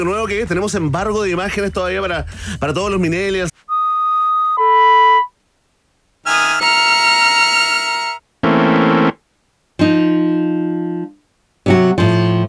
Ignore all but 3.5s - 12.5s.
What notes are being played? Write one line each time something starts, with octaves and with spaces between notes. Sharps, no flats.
D#6
A4 B5
D#3 E5 G#5 D#6 F6
A#4 E5 A#5 F6 C#7
E3 A3 A#3 C4 C#4
F3 D#4
C3 F#3 F#4
A2 F3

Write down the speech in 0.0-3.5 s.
nuevo que tenemos embargo de imágenes todavía para, para todos los el